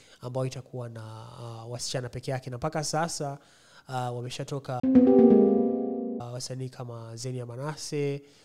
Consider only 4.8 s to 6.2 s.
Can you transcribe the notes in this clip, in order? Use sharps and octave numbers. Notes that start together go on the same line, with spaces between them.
C4
B3
G4
A#3
G#3